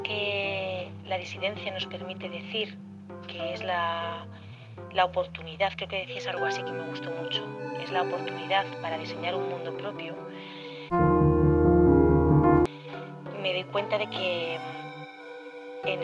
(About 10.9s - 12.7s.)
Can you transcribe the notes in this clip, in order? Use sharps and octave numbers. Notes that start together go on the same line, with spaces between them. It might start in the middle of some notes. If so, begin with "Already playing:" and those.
Already playing: F3 F4
D#2
D#2
D#2
F3
C#3
D#2
D#2
F4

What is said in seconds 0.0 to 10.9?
que la disidencia nos permite decir que es la, la oportunidad, creo que decías algo así que me gustó mucho, es la oportunidad para diseñar un mundo propio,